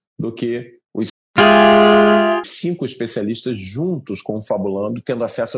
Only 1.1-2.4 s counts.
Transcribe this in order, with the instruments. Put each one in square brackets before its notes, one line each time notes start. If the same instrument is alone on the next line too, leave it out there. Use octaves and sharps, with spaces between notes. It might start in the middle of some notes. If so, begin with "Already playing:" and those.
[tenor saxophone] G#3 [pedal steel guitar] F4 G4 G#4 [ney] E5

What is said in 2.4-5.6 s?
cinco especialistas juntos confabulando, tendo acesso